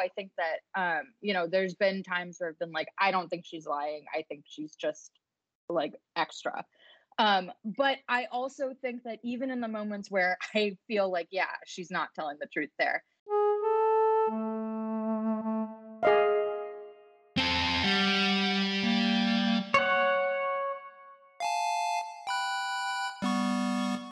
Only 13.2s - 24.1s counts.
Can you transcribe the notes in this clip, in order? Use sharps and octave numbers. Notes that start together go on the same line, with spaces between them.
G#4
A4
A3
A3
G#4 D#5 F5
C4 A4
G3 F#5
A#3
C#5 F#5
F5 G#5 A5
G5 B5 F#6
G3 B3 C#6